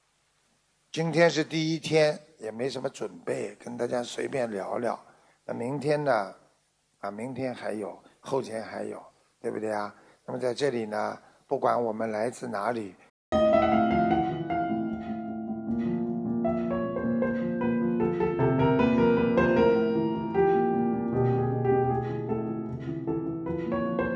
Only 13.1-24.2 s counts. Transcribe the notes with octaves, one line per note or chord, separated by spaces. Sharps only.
A2 D#5
A2 E5
F#5
A2 F5
F3 F5
E3 F#5
E3
E3 F5
A2
A2
A2
A2
A2
A#2
F3
F3
A#2
F3 E5
F3
C#5
A#2
C5
A#2
A#2 C5
F3
A#2 B4
F3
F3 A4
F3 A4
C3 A4
C3 A#4
A#2 B4
F3 A#4
A#2 B4
F3 C5
A2 A#4
A2
E3
E3
F3 G4
A#2
A#2
A#2
B2 G4
B2
G#4
B2
G4
B2
G4
A2 G#4
E3
A2 A4
E3
C3
E3
E3 A4
E3
F3 B4
A#2
C#5
F3
C5